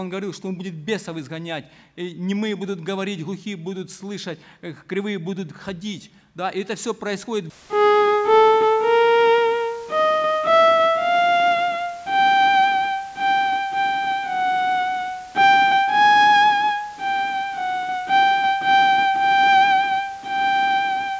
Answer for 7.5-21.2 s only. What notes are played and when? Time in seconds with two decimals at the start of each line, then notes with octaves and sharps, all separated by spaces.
7.73 G#4
8.28 A4
8.83 A#4
9.91 D#5
10.46 E5
11.01 F5
12.10 G5
13.19 G5
13.74 G5
14.28 F#5
15.37 G5
15.92 G#5
17.01 G5
17.55 F#5
18.10 G5
18.64 G5
19.19 G5
20.28 G5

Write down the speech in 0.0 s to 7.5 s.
он говорил, что он будет бесов изгонять, и немые будут говорить, глухие будут слышать, кривые будут ходить. Да? И это все происходит